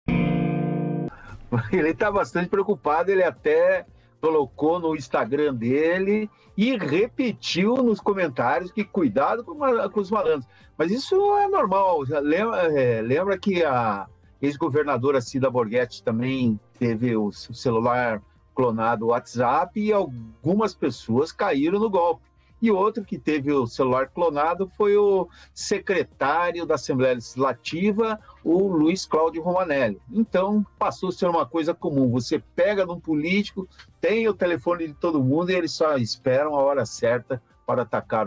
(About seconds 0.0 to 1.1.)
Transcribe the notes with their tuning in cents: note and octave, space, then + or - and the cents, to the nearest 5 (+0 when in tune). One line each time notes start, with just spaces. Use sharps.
D3 +0 F3 -10 A#3 +40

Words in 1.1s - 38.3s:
Ele está bastante preocupado. Ele até colocou no Instagram dele e repetiu nos comentários que cuidado com, com os malandros. Mas isso é normal. Lembra, é, lembra que a ex-governadora Cida Borghetti também teve o celular clonado WhatsApp e algumas pessoas caíram no golpe. E outro que teve o celular clonado foi o secretário da Assembleia Legislativa, o Luiz Cláudio Romanelli. Então, passou a ser uma coisa comum. Você pega num político, tem o telefone de todo mundo e eles só esperam a hora certa para atacar